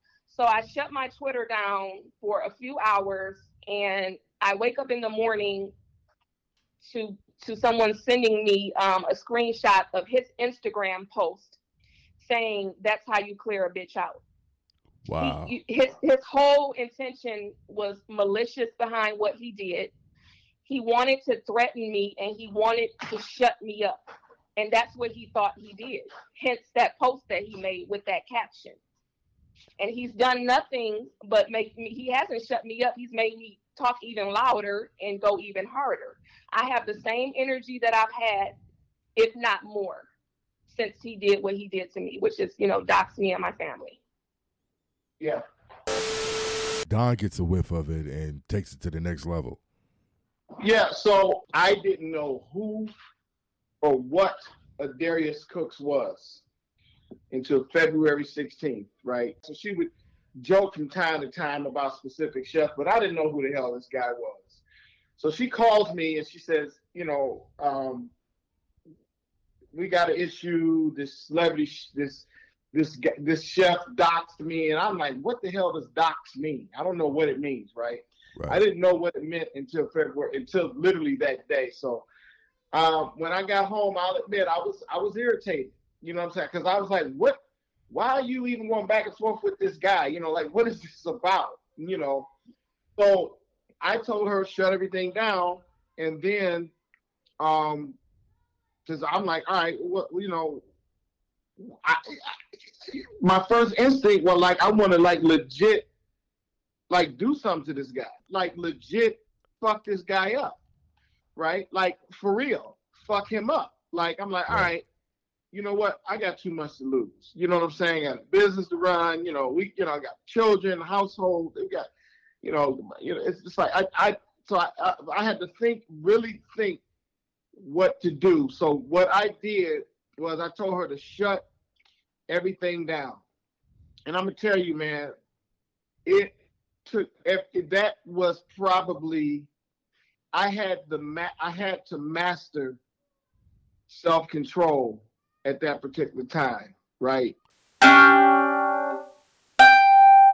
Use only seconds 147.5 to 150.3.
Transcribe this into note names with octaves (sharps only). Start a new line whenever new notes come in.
C#4 D4 G4
G5